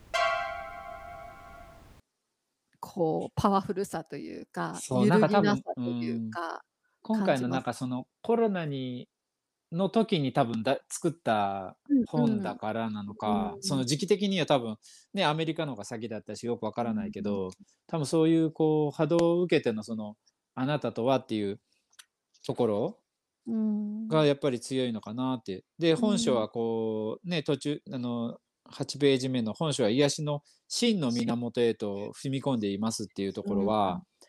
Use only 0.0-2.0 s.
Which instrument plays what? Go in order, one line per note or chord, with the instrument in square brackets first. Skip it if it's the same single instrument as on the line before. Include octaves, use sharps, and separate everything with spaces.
[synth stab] E5 F5 G5 C6 C#6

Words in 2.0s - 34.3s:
こう、パワフルさというか、そう揺るぎなさというか、今回のなんかそのコロナにの時に多分だ作った本だからなのか、うん。その時期的には多分ねアメリカの方が先だったしよくわからないけど、多分そういうこう波動を受けてのそのあなたとはっていうところうん、がやっぱり強いのかなって。で本書はこうね途中あの8ページ目の本書は癒しの真の源へと踏み込んでいますっていうところは、